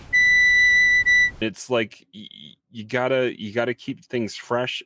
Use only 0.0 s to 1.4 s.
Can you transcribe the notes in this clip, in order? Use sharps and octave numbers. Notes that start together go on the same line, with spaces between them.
B6
B6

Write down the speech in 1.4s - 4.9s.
it's like y- you gotta you gotta keep things fresh